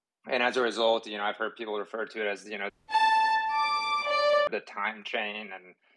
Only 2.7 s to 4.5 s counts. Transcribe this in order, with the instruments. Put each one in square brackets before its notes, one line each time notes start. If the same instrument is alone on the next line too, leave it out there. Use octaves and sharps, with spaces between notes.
[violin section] A5
D6
D5